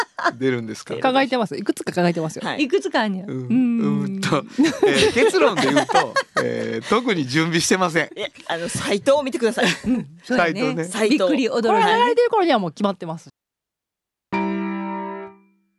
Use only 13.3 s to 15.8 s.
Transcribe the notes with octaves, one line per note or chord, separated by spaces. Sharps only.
G3 E4 A#5 D7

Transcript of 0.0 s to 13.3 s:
出るんですか考えてます。いくつか考えてますよ、はい。みいくつかあんねや。うん。うん。うんと、えー結論で言うと、えー特に準備してません。あのサイトを見てください。そうやサイトね。サイトびっくりこれ驚い流れてる頃にはもう決まってます。